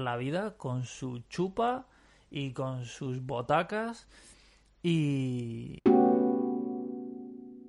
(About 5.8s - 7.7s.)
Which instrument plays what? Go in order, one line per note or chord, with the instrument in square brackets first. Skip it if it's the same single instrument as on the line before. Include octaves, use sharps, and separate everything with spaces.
[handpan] A3 B3 C#4 F#4 G4